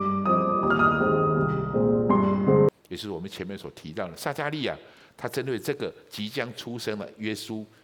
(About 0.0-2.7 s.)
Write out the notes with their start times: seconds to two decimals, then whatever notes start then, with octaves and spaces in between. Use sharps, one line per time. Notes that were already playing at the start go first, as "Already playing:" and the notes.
Already playing: G2 D6
0.26 F3 C4 D#6
0.63 D#2 D#6
0.70 F6
0.79 D#6
0.99 D#3 G#3 C4
1.37 C2
1.73 A#2 G#3 C4
2.10 G2 C6
2.47 D3 G#3 C4